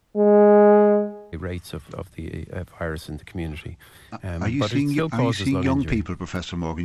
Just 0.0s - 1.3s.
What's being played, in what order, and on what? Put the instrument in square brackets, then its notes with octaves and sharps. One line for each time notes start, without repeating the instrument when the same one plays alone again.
[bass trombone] G#3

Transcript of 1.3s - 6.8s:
rates of, of the uh, virus in the community. Um, are you seeing, are you seeing young injury. people, Professor Morgan,